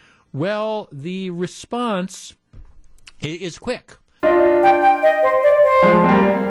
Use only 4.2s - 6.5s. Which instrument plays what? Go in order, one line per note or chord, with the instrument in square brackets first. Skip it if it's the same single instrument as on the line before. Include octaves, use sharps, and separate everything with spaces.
[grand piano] D4 F4 [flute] D#5
[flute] G5
G5
D#5
C5
D5
C5
[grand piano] F3 G#3
C4
G3 A#3